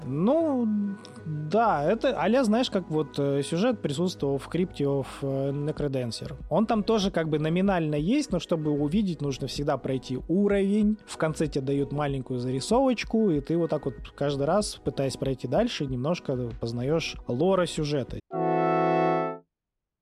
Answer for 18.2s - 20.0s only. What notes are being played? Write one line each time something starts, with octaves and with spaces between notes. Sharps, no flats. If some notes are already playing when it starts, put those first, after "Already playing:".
E3 C4 F#4 A4 E5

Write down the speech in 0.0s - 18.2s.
Ну, да, это а знаешь, как вот э, сюжет присутствовал в крипте of э, Necrodancer. Он там тоже как бы номинально есть, но чтобы увидеть, нужно всегда пройти уровень. В конце тебе дают маленькую зарисовочку, и ты вот так вот каждый раз, пытаясь пройти дальше, немножко познаешь лора сюжета.